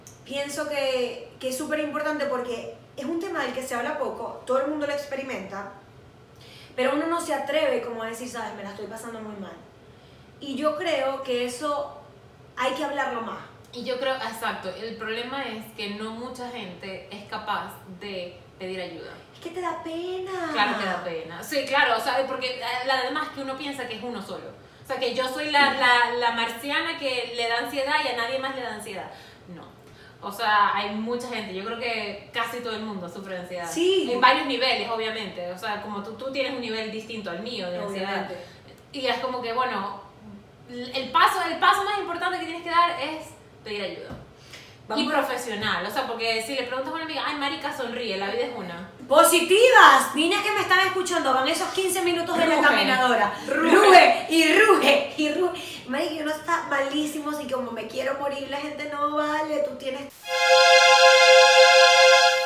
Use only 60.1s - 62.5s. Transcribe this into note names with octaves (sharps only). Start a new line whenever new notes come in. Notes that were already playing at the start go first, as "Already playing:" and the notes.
C5 F5 G#5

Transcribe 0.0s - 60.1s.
pienso que, que es súper importante porque es un tema del que se habla poco, todo el mundo lo experimenta, pero uno no se atreve como a decir, sabes, me la estoy pasando muy mal. Y yo creo que eso hay que hablarlo más. Y yo creo, exacto, el problema es que no mucha gente es capaz de pedir ayuda. Es que te da pena. Claro que da pena. Sí, claro, o sea, porque eh, además que uno piensa que es uno solo. O sea, que yo soy la, la, la marciana que le da ansiedad y a nadie más le da ansiedad. No. O sea, hay mucha gente, yo creo que casi todo el mundo sufre de ansiedad. Sí. En varios niveles, obviamente. O sea, como tú, tú tienes un nivel distinto al mío de ansiedad. Obviamente. Y es como que, bueno, el paso, el paso más importante que tienes que dar es pedir ayuda. Vamos y profesional, o sea, porque si le preguntas a una amiga, ay, marica, sonríe, la vida es una. Positivas, niñas que me están escuchando, van esos 15 minutos de la Ruge. caminadora. Ruge. Ruge y ruge y ruge. Marica, uno está malísimo, así como me quiero morir, la gente no vale, tú tienes